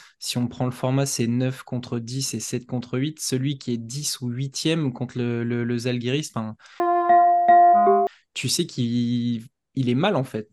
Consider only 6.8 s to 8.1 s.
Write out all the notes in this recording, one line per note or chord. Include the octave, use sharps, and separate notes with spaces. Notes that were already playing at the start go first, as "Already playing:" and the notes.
Already playing: F4 F5
F5
F4 F5
G#3
G4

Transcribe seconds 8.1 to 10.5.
tu sais qu'il il est mal en fait.